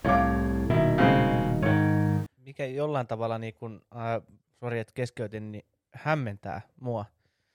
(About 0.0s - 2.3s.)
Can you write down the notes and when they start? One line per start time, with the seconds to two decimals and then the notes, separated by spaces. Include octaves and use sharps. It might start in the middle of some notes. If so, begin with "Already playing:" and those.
0.05 C2 A2 C#5 F5 D6
0.70 D#1 B2 D#3 E4
0.98 C#3 G#3 C4
1.63 G#2 D#3 C#5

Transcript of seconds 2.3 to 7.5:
mikä jollain tavalla, niin kun, äh, sori että keskeytin, niin hämmentää mua,